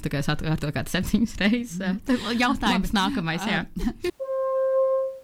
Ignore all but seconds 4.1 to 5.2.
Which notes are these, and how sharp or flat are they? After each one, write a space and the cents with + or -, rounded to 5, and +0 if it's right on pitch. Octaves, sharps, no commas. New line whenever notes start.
C5 +20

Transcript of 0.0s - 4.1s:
Tā kā es atkārtoju kādu septiņas reizes. Jautājums nākamais. Jā.